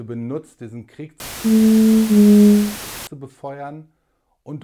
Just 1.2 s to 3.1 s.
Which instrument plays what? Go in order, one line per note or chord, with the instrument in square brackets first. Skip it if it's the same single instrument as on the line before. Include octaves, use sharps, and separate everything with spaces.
[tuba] A3
G#3